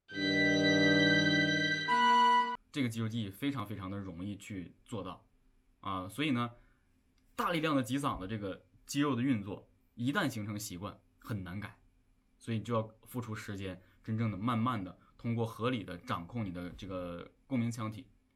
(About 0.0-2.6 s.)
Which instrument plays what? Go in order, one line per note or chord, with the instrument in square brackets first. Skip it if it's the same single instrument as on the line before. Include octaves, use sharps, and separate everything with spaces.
[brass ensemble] G2 D#3 [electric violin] G6 B6
[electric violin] A#3 F#6 [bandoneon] B5